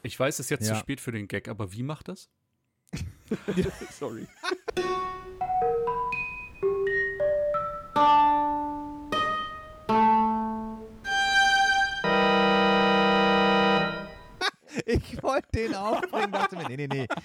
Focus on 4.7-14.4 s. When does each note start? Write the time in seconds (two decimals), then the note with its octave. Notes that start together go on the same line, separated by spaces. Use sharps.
4.77 F#4
5.41 F#5
5.62 A#4
5.87 B5
6.12 D#7
6.63 G4
6.87 A#6
7.20 D5
7.54 E6
7.96 D4
9.12 D#5
9.89 A3
11.07 G5
12.04 E3 G3 A#4 D#5 B5